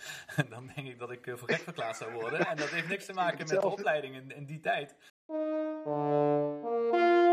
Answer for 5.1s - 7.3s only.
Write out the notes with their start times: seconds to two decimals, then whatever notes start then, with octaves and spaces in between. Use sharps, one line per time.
5.30 D#4
5.86 D3
6.64 A#3
6.93 F4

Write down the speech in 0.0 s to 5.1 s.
dan denk ik dat ik voor gek verklaard zou worden. En dat heeft niks te maken met de opleiding in, in, die tijd.